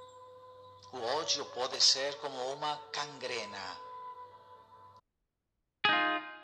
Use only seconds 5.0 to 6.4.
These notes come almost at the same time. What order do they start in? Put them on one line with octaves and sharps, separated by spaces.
G#4 D#4 F4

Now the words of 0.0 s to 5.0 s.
O ódio pode ser como uma cangrena.